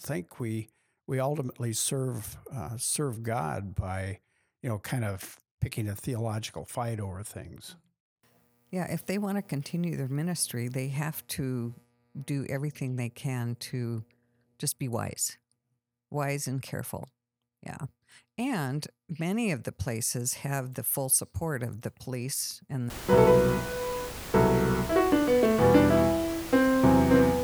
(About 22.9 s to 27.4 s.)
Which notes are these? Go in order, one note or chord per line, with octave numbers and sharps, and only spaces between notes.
C2 B2 F#3 B4
A4
B4
C2 B2 F#3 A4
E4
F#4
D4
B3
A3
E2 B2 G3 B3
D4
E4
C4
E2 C3 F#3
C4
B3